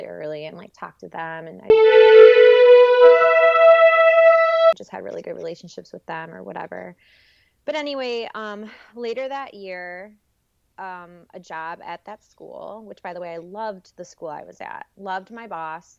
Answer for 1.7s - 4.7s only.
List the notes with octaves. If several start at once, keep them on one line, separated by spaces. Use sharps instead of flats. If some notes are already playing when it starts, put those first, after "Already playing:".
Already playing: A4
B4
E5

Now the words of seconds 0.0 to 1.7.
early and like talk to them and I